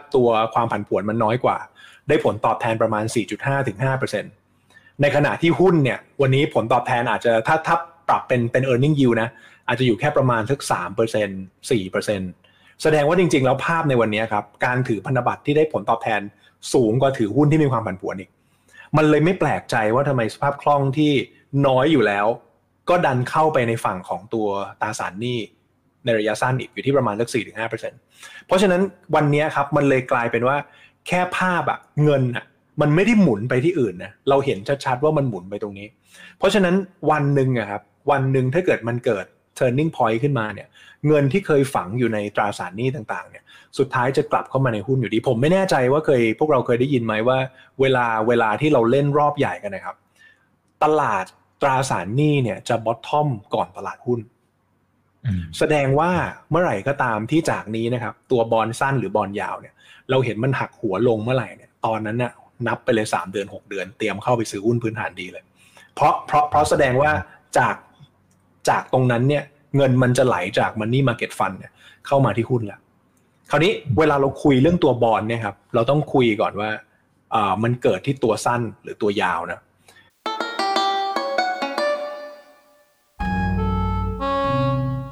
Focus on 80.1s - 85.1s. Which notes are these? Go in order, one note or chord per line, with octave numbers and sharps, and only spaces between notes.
A4
A#4
G4
G4
C#5
F#5
C#4
D5
A1 F#2 G#5
A4
C#4
A1 C3